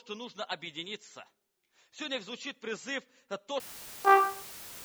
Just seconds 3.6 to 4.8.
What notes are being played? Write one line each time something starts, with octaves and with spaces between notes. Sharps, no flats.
G4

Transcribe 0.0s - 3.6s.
что нужно объединиться. Сегодня звучит призыв на то,